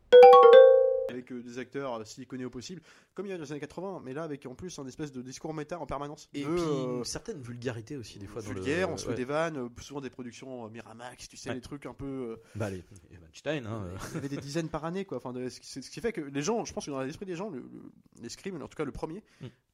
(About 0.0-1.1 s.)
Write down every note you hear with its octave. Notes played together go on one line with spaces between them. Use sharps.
B4
G5
C#6
A#4
C5